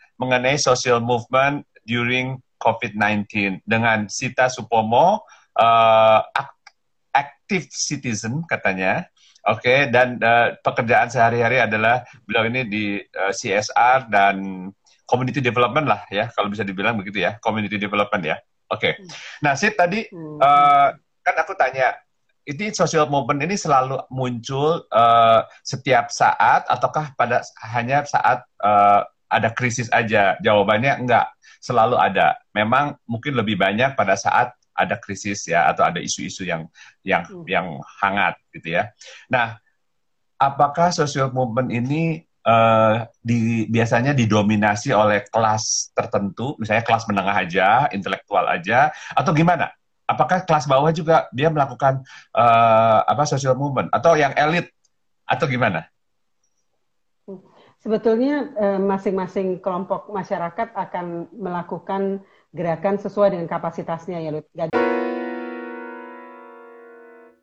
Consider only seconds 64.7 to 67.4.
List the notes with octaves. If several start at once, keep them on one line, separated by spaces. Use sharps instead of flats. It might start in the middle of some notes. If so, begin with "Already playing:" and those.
B3 E4 F4 A#4 B4 C#5